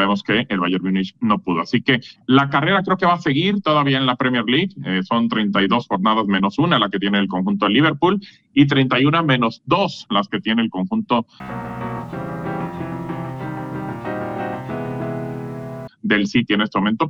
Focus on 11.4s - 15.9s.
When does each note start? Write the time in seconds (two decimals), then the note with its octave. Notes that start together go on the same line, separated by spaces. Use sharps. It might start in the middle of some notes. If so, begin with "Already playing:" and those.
Already playing: C2
11.48 B2 F#3 A#3
11.64 C2
11.81 B2 F#3 A#3
11.97 E2
12.13 C#3 E3 G3 C4
12.28 E2
12.44 C#3 E3 G3 C4
12.61 F2
12.77 C3 E3
12.92 F2
13.09 C3 E3
13.24 C3
13.40 D#3 G3
13.57 C3
13.73 D#3 G3
13.88 A#2
14.05 G3 C4 D#4 F#4
14.21 A#2
14.36 G3 C4 D#4 F#4
14.52 C3
14.69 E3 G#3 B3 E4
14.85 C3
15.00 E3 G#3 B3 E4